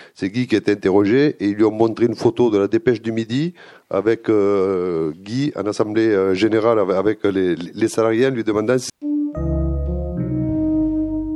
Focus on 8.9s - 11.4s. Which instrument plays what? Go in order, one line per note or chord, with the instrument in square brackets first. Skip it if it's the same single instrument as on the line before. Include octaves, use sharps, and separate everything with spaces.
[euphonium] D4
[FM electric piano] C#2 D#5 [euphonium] E3
[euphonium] F3
[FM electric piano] C3 F#3 [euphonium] D#4
[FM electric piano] G1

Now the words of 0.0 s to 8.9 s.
Guy qui a été interrogé. Et ils lui ont montré une photo de la dépêche du midi avec euh, Guy en assemblée euh, générale avec, les, les salariés en lui demandant si